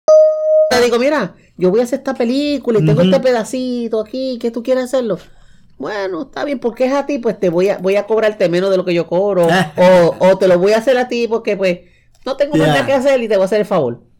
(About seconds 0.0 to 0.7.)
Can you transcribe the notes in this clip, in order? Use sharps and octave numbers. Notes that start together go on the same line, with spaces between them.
D#5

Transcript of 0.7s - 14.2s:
te digo, mira, yo voy a hacer esta película y tengo este pedacito aquí, que tú quieres hacerlo. Bueno, está bien, porque es a ti, pues te voy a, voy a cobrarte menos de lo que yo cobro. o, o te lo voy a hacer a ti porque pues no tengo Yeah. nada que hacer y te voy a hacer el favor.